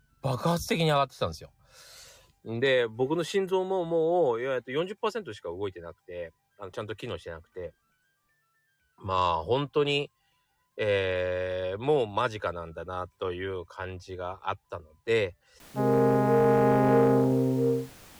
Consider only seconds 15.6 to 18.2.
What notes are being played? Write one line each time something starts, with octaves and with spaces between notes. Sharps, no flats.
C3 G#3 A#4